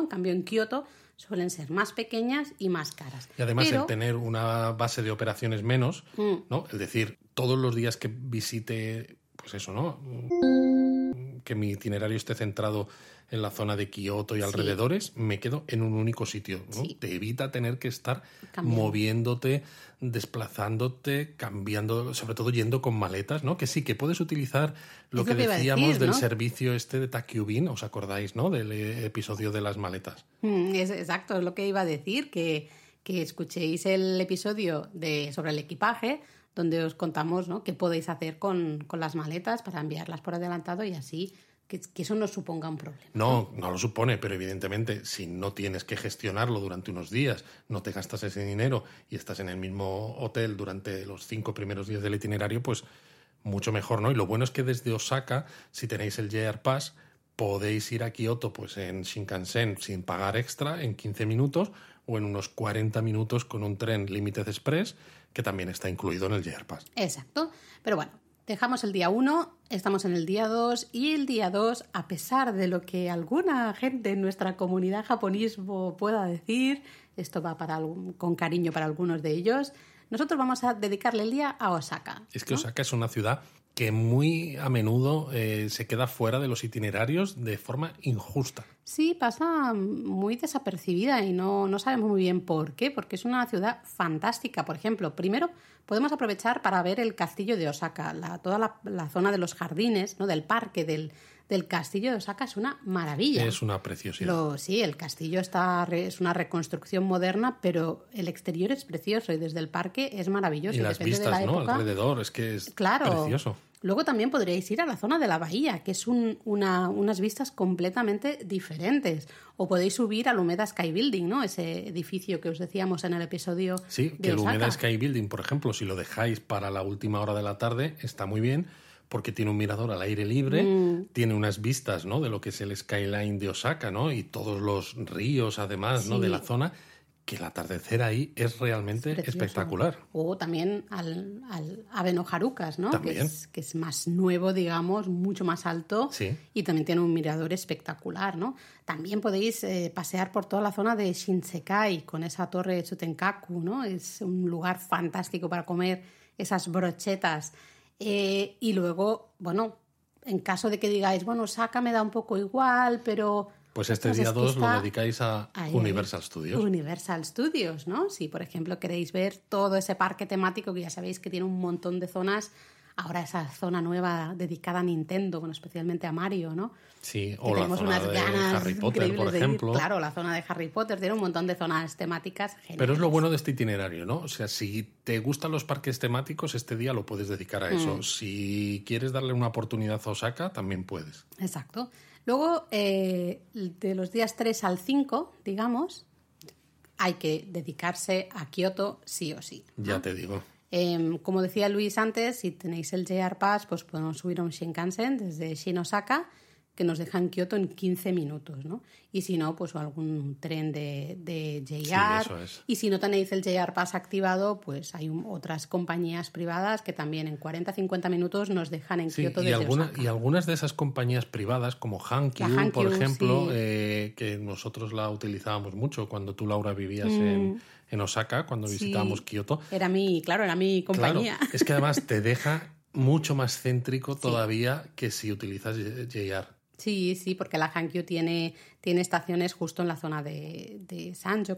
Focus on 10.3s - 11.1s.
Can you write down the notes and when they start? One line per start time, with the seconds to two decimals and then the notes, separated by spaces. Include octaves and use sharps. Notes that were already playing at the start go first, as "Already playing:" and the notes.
Already playing: F4
10.42 C4